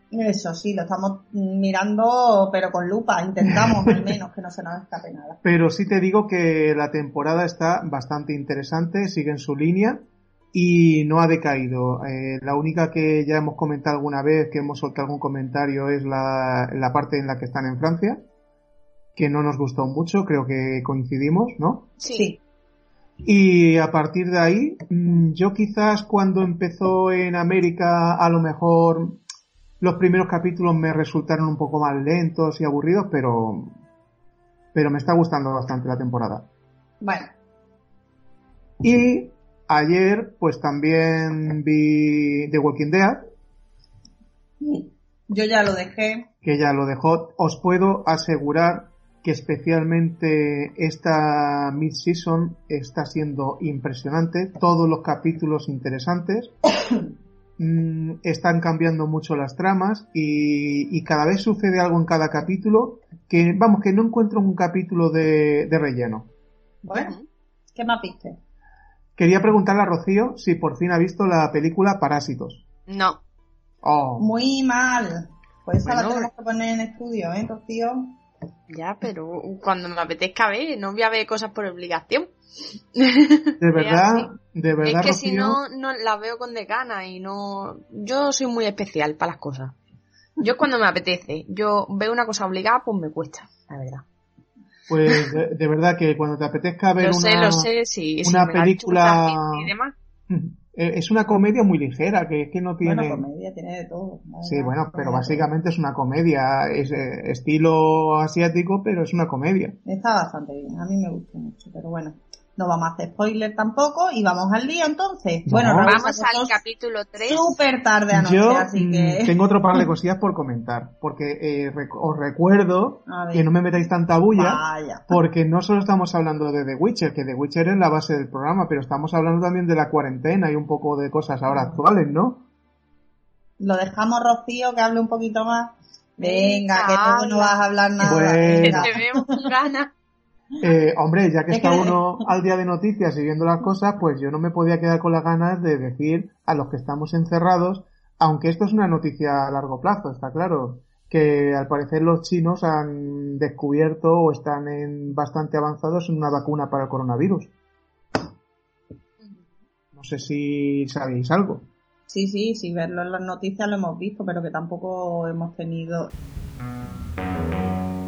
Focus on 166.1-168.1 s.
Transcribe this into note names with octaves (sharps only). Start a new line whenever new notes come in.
C#3
C#3
B2
F#2
E2
F#2
E2
F#2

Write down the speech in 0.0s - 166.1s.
Eso sí, lo estamos mirando, pero con lupa. Intentamos al menos que no se nos escape nada. Pero sí te digo que la temporada está bastante interesante, sigue en su línea y no ha decaído. Eh, la única que ya hemos comentado alguna vez, que hemos soltado algún comentario, es la, la parte en la que están en Francia, que no nos gustó mucho, creo que coincidimos, ¿no? Sí. Y a partir de ahí, mm, yo quizás cuando empezó en América, a lo mejor los primeros capítulos me resultaron un poco más lentos y aburridos, pero, pero me está gustando bastante la temporada. Bueno, Y ayer, pues también vi The Walking Dead, yo ya lo dejé. que ya lo dejó. Os puedo asegurar que especialmente esta mid-season está siendo impresionante. Todos los capítulos interesantes. Mm, están cambiando mucho las tramas y, y cada vez sucede algo en cada capítulo que, vamos, que no encuentro un capítulo de, de relleno. Bueno, ¿qué más viste? Quería preguntarle a Rocío si por fin ha visto la película Parásitos. No. Oh, Muy mal. Pues esa la tenemos que poner en estudio, ¿eh, Rocío? Ya, pero cuando me apetezca ver, no voy a ver cosas por obligación. de verdad, de verdad, es que si no, no las veo con decana y no... Yo soy muy especial para las cosas. Yo cuando me apetece, yo veo una cosa obligada, pues me cuesta, la verdad. Pues de, de verdad que cuando te apetezca ver Lo sé, una, lo sé, sí. sí, una película- y demás. Eh, es una comedia muy ligera, que es que no tiene... Bueno, comedia tiene de todo. Sí, bueno, pero básicamente es una comedia, es eh, estilo asiático, pero es una comedia. Está bastante bien, a mí me gusta mucho, pero bueno. No vamos a hacer spoiler tampoco y vamos al día entonces. Bueno, vamos al capítulo 3. Súper tarde anoche, Yo así que... mm, tengo otro par de cosillas por comentar, porque eh, rec- os recuerdo que no me metáis tanta bulla, Vaya. porque no solo estamos hablando de The Witcher, que The Witcher es la base del programa, pero estamos hablando también de la cuarentena y un poco de cosas ahora actuales, ¿no? Lo dejamos Rocío que hable un poquito más. Venga, que tú no vas a hablar nada. Bueno. Te veo con ganas. Eh, hombre, ya que Es está uno al día de noticias y viendo las cosas, pues yo no me podía quedar con las ganas de decir a los que estamos encerrados, aunque esto es una noticia a largo plazo, está claro, que al parecer los chinos han descubierto o están en bastante avanzados en una vacuna para el coronavirus. No sé si sabéis algo. Sí, sí, sí, verlo en las noticias lo hemos visto, pero que tampoco hemos tenido,